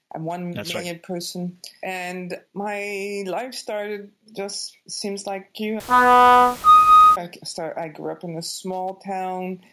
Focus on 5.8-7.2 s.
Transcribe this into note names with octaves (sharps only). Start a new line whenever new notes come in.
B3
D#6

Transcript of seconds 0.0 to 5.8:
I'm one That's million right. person, and my life started just seems like you.